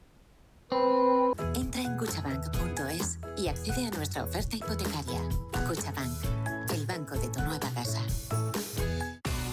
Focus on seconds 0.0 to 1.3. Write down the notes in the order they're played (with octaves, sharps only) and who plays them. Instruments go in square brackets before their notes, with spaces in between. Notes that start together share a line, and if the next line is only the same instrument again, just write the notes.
[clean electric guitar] C4 [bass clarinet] B4